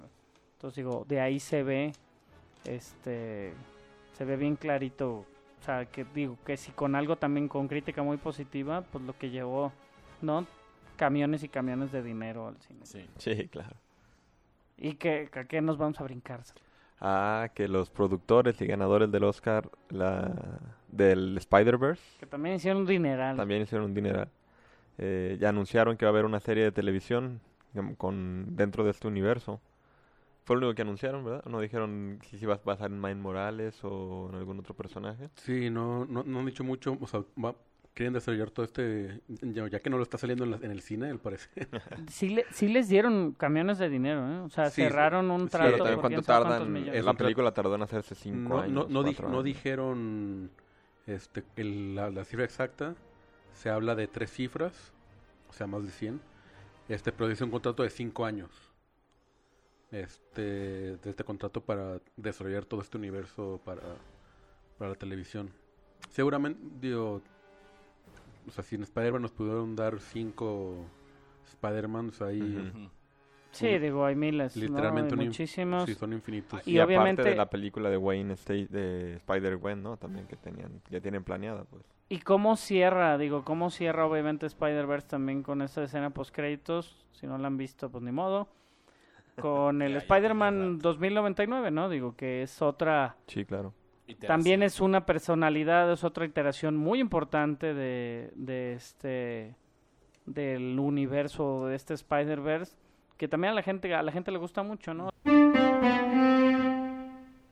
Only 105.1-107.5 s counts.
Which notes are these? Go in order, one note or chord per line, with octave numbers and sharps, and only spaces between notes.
D4
C4
B3
C4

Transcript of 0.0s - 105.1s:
güey. Entonces, digo, de ahí se ve este se ve bien clarito o sea que digo que si con algo también con crítica muy positiva pues lo que llevó no camiones y camiones de dinero al cine Sí. Sí, claro. y que a qué nos vamos a brincar Ah, que los productores y ganadores del Oscar la, del Spider-Verse que también hicieron un dineral también hicieron un dineral. Eh, ya anunciaron que va a haber una serie de televisión con dentro de este universo. Fue lo único que anunciaron, ¿verdad? No dijeron si se iba a basar en Miles Morales o en algún otro personaje. Sí, no, no, no han dicho mucho. O sea, va- quieren desarrollar todo este. Ya, que no lo está saliendo en, la- en el cine, al parecer. sí, le- sí les dieron camiones de dinero ¿eh? o sea Sí, cerraron un sí, trato Pero también cuánto tardan, la película tardó en hacerse cinco no, años. no, no, di- cuatro no años. dijeron este, el- la, la cifra exacta. Se habla de tres cifras, o sea, más de 100. Este, pero dice un contrato de cinco años. Este, de este contrato para desarrollar todo este universo para, para la televisión. Seguramente, digo, o sea, si en Spider-Man nos pudieron dar cinco Spider-Mans ahí, Ujú. Ujú. sí digo hay miles ¿no? literalmente Hay un inf- muchísimos sí, son infinitos. Y Y, aparte obviamente- de la película de Wayne State, de Spider-Gwen, ¿no? También que tenían, ya tienen planeada, pues. ¿Y cómo cierra? Digo, ¿cómo cierra obviamente Spider-Verse también con esta escena post-créditos? Si no la han visto, pues ni modo. Con el Spider-Man rato. 2099, ¿no? Digo que es otra... Sí, claro. También es una personalidad, es otra iteración muy importante de, de este... del universo de este Spider-Verse. Que también a la gente a la gente le gusta mucho, ¿no?